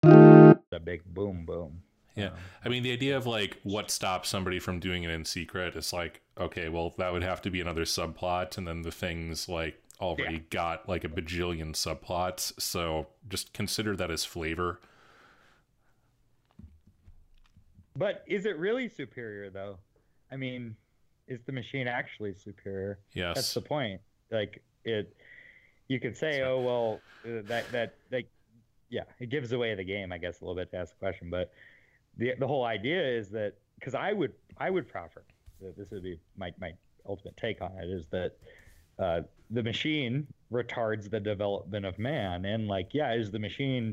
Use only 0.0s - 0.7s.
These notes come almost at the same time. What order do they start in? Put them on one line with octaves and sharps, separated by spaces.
D#3 F4 D#4 G4 A3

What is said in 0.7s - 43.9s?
a big boom boom. yeah, I mean the idea of like what stops somebody from doing it in secret is like okay, well that would have to be another subplot, and then the things like already got like a bajillion subplots, so just consider that as flavor. But is it really superior though? I mean, is the machine actually superior? Yes. That's the point. Like it you could say, "Oh, well, uh, that that like yeah, it gives away the game, I guess a little bit to ask the question, but the the whole idea is that cuz I would I would proffer that this would be my my ultimate take on it is that uh, the machine retards the development of man. And like, yeah, is the machine